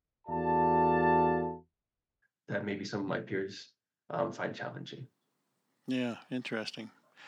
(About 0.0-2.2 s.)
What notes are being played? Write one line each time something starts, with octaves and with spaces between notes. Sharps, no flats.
E2 F#4 A4 D5 F5 A5